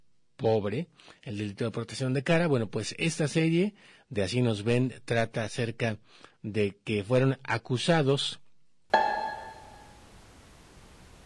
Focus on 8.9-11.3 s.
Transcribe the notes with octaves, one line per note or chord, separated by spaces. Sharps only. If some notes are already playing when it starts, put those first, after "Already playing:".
G#5 A5